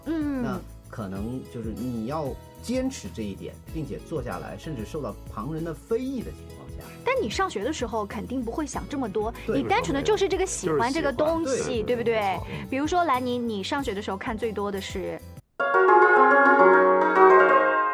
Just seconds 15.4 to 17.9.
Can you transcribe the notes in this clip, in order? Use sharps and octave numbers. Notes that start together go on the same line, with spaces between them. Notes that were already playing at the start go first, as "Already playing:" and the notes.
C#5 F5
F#4 A#4
F4 G#4
F4 G#4
C4
C#4
C#4 F4
F#3
D#4
D#4
D#4 F#4
C5 D#5
C#5 F5
C5 D#5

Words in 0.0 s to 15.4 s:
嗯，那可能就是你要坚持这一点，并且做下来，甚至受到旁人的非议的情况下。但你上学的时候肯定不会想这么多，你单纯的就是这个喜欢这个东西，对不对？比如说兰妮，你上学的时候看最多的是